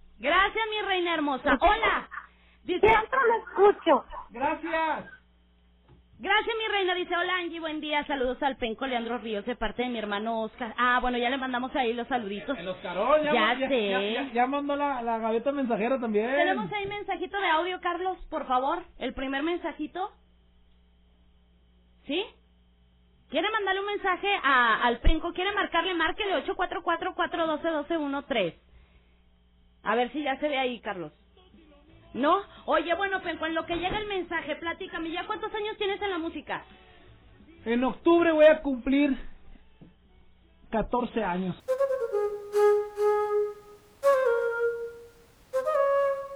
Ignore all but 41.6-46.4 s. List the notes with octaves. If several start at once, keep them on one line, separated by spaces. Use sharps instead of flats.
C5
C#5
C5
A#4
G#4
G#4
G#4
C#5
C5
A#4
C5
D#5
C#5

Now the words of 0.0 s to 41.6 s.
Gracias, mi reina hermosa. Hola. Dice, siempre lo escucho. Gracias. gracias, mi reina. Dice, hola, Angie, buen día. Saludos al penco Leandro Ríos de parte de mi hermano Oscar. Ah, bueno, ya le mandamos ahí los saluditos. El Oscarón, ya, Ya ya, sé. ya, ya- ya mandó la, la gaveta mensajera también. Tenemos ahí mensajito de audio, Carlos, por favor. El primer mensajito. ¿Sí? ¿Quiere mandarle un mensaje a, al penco? ¿Quiere marcarle? Márquele 844-412-1213. A ver si ya se ve ahí, Carlos. ¿No? Oye, bueno, penco, en lo que llega el mensaje, platícame, ¿ya cuántos años tienes en la música? En octubre voy a cumplir 14 años.